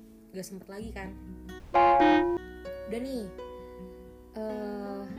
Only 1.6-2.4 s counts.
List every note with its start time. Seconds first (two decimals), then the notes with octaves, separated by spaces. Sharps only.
1.74 F4 C#5 F5 G#5
2.00 D#4 F4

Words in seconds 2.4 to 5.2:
Udah nih eh